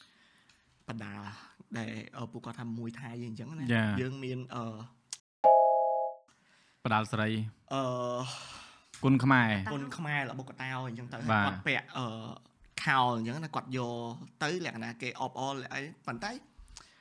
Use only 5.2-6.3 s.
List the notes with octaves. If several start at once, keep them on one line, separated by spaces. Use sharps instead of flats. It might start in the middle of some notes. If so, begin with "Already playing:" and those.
C5 D#5 E5 G#5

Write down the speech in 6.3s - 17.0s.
បដាលស្រីអឺគុណខ្មែរគុណខ្មែររបស់កតោអញ្ចឹងទៅគាត់ពាក់អឺខោអញ្ចឹងណាគាត់យកទៅលក្ខណៈគេអបអរអីប៉ុន្តែ